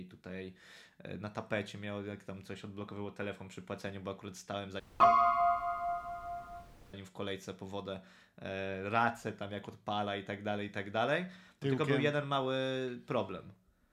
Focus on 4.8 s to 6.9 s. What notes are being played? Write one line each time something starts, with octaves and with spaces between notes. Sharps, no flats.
F5 C6 C#6 D#6